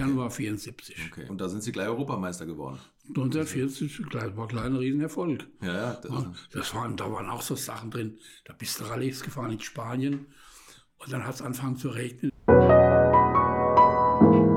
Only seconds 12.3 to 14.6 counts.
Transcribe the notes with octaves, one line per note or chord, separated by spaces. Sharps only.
E2 B2 F#3 C#4 B4
D#5
D#5
B5
C#6
B5
G#2 E3 A#3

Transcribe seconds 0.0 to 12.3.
Januar 74. Okay. Und da sind sie gleich Europameister geworden. 1940 war gleich ein Riesenerfolg. Ja, ja. Das, ja, das waren, da waren auch so Sachen drin. Da bist du Rallyes gefahren in Spanien. Und dann hat es angefangen zu regnen.